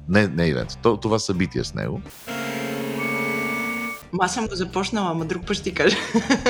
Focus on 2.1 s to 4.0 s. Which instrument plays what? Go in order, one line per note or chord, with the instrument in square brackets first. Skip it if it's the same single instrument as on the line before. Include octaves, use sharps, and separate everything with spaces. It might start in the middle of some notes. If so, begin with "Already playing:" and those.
[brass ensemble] C#3 A3 [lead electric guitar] A#3 C4 [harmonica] A#4 E5 F5
[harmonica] D3 D6 [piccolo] C#7